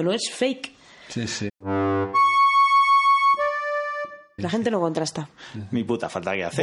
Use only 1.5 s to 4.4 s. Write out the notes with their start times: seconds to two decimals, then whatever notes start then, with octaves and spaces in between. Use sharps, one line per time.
1.63 G2
2.14 C#6
3.39 D5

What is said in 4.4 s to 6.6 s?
La gente no contrasta. mi puta falta que hace.